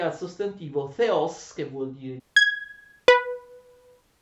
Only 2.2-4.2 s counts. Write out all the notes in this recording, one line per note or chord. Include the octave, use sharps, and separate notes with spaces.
G#6
B4